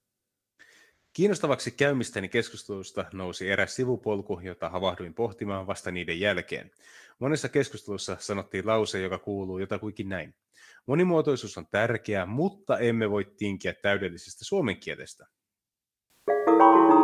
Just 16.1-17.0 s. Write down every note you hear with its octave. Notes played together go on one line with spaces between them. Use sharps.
G#4 D5 F5
E4 A4 A#4 F5 D6 D#6
C#5 G5 A#5 B5 C#6
E4 F#4 G#4 A5 C6
D#4 G#4 A#5 D#6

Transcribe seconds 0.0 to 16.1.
Kiinnostavaksi käymistäni keskustelusta nousi eräs sivupolku, jota havahduin pohtimaan vasta niiden jälkeen. Monessa keskustelussa sanottiin lause, joka kuuluu jotakuinkin näin. Monimuotoisuus on tärkeää, mutta emme voi tinkiä täydellisestä suomen kielestä.